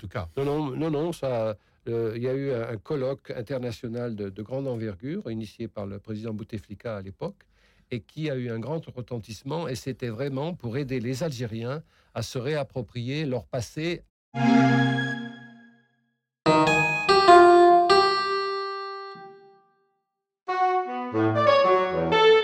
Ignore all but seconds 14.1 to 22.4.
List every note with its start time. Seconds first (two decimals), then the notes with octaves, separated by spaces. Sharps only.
14.32 C3 A#3 F5 G#5
14.63 G#6
16.46 D#3
16.67 G#5
17.09 G4
17.28 F4
17.90 G4
20.49 F#4
20.88 B3
21.14 A2
21.35 D5
21.47 C#5
21.65 F#3
21.93 E2
22.12 A4